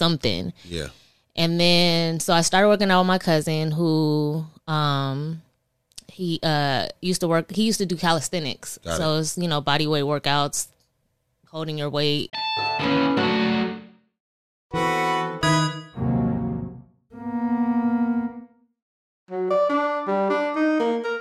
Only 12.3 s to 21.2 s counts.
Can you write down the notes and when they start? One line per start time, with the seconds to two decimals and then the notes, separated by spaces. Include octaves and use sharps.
12.34 A5
12.57 D3 E5
12.79 D#2 D3 E3 B3 C#4
13.17 F#3 A3 A#3 D4 F#4
14.74 E3 B3 C4 F#4 A4 B4
15.43 D#3 E4 B4 D#6 G#6
15.94 A#1 D#2 G#2 C3 F#3 A#3
17.15 A#3 B3
19.31 F#3
19.50 D5
19.70 D4
20.07 G3
20.30 D4
20.55 D#4
20.80 A#3
21.04 A#4